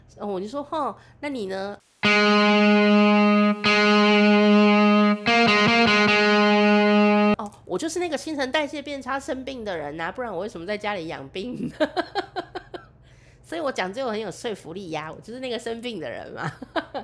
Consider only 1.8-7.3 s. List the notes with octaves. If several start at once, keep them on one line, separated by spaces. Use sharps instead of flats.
G#3
G#3
A#3
G#3
A#3
G#3
G#3